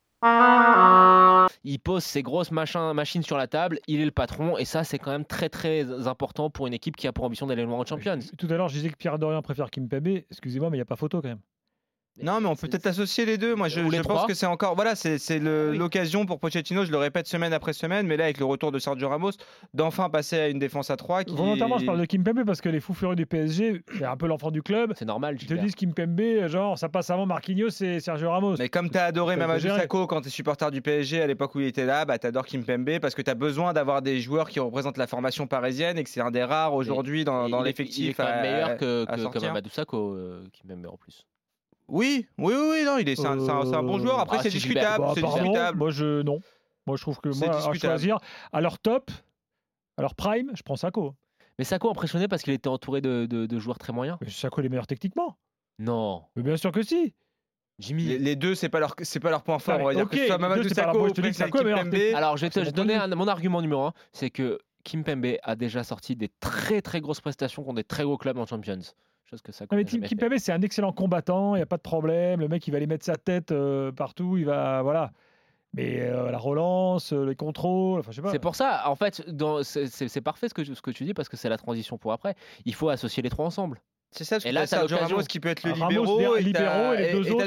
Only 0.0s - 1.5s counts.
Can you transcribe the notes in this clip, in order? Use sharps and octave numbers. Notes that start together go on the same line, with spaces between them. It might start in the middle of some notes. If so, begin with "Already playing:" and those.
A#3
B3
A#3
F#3